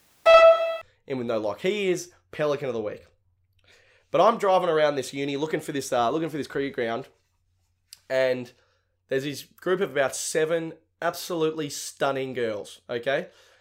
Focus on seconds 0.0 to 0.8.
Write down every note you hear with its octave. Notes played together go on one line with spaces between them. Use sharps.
E5